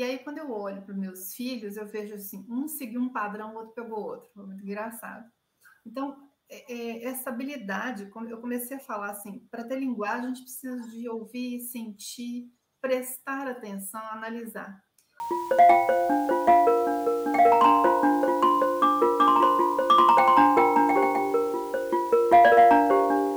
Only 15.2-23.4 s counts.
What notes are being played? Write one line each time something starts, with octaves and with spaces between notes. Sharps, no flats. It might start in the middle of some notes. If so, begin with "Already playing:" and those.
Already playing: A#5
F4
C5
F5
F4 G5
C5
D4
F4 C5
F4 F5
A#4
D4
A#4
D4
G5
F5
A#4
A#5
C6
D4 A#5
F4 C5
D4
F4 C5
F4 C6
C5
D4 D6
F4 A#4
D4 D6
C6
A#5
F4 C5 C6
F4
C5
D6
F4 C6
A#5
C5 G5
C6
D4 A#5
F4 A#4 G5
D4 A#5
G5
G4 C5
G5
F4 G5
A#4
F4
C5
F4
A#4
F4 F5
D5
A#4
F5
D4 A#5
G4 C5
D4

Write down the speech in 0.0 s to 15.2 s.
E aí, quando eu olho para os meus filhos, eu vejo assim, um seguiu um padrão, o outro pegou outro. Foi muito engraçado. Então, essa habilidade, eu comecei a falar assim, para ter linguagem a gente precisa de ouvir, sentir, prestar atenção, analisar.